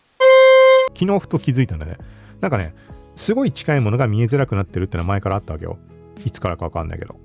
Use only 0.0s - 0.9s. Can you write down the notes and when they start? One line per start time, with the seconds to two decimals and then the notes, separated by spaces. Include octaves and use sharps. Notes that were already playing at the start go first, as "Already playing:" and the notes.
0.21 C5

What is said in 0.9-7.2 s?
昨日ふと気づいたんだね。なんかね、すごい近いものが見えづらくなってるってのは前からあったわけよ。いつからかわかんないけど。